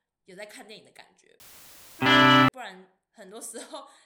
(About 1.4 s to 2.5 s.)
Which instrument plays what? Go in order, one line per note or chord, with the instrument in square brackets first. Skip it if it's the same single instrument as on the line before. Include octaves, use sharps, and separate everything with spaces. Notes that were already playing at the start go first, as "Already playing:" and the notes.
[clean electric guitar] C3 D4 [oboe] E4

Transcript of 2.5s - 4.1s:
不然很多时候，